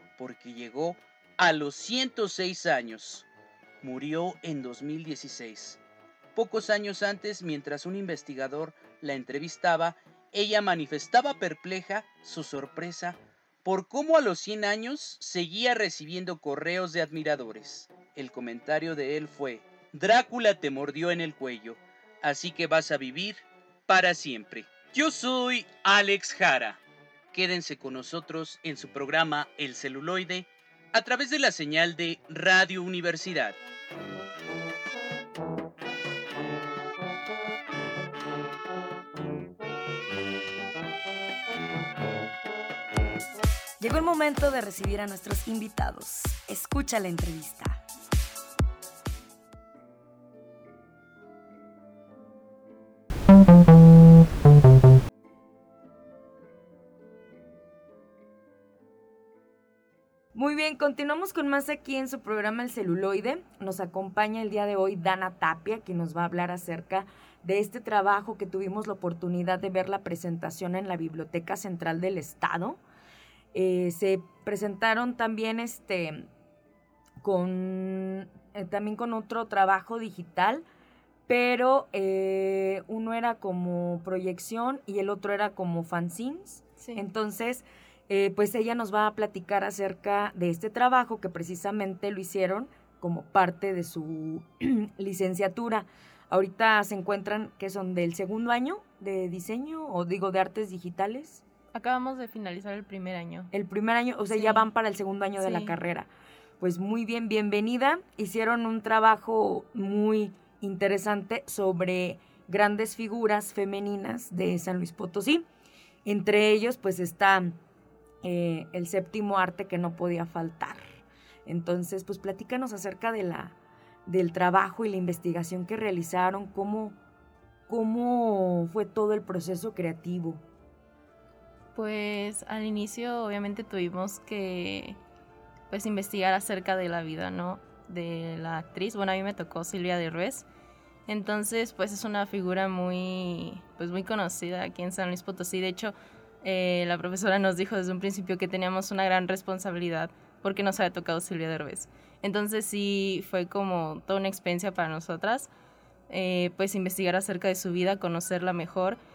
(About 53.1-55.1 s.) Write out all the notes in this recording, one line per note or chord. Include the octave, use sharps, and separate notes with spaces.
G3
F3
E3
D3
C3
C3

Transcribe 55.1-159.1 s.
Muy bien, continuamos con más aquí en su programa El celuloide. Nos acompaña el día de hoy Dana Tapia, que nos va a hablar acerca de este trabajo que tuvimos la oportunidad de ver la presentación en la Biblioteca Central del Estado eh, se presentaron también este con eh, también con otro trabajo digital, pero eh, uno era como proyección y el otro era como fanzines. Entonces, pues ella nos va a platicar acerca de este trabajo que precisamente lo hicieron como parte de su licenciatura. Ahorita se encuentran que son del segundo año de diseño o digo de artes digitales. Acabamos de finalizar el primer año. El primer año, o sea, ya van para el segundo año de la carrera. Pues muy bien, bienvenida. Hicieron un trabajo muy interesante sobre grandes figuras femeninas de San Luis Potosí. Entre ellos, pues está eh, el séptimo arte que no podía faltar. Entonces, pues platícanos acerca de la, del trabajo y la investigación que realizaron, cómo, cómo fue todo el proceso creativo. Pues al inicio obviamente tuvimos que pues investigar acerca de la vida, ¿no? De la actriz. Bueno, a mí me tocó Silvia de Ruiz. Entonces, pues es una figura muy, pues muy conocida aquí en San Luis Potosí. De hecho, eh, la profesora nos dijo desde un principio que teníamos una gran responsabilidad porque nos había tocado Silvia de Ruiz. Entonces sí fue como toda una experiencia para nosotras, eh, pues investigar acerca de su vida, conocerla mejor